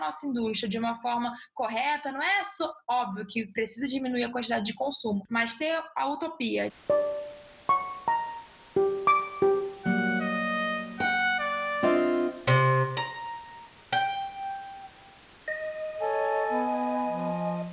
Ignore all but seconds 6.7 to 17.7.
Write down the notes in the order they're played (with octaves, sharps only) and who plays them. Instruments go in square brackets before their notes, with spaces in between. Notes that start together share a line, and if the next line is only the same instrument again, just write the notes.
[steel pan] D5
C#6
A#5
G4
D6
G4
[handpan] F#3 A#3 [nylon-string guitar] G3 [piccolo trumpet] F#5
[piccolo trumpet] D#5
[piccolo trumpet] F#5 [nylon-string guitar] G5
[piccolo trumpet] D5
[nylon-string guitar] C4 F4 [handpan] D4 D#5 E5
[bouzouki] C3
A#5
G5
[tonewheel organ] D#5
[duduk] A4 [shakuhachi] C#5 [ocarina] G#5
[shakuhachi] B3
[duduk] F3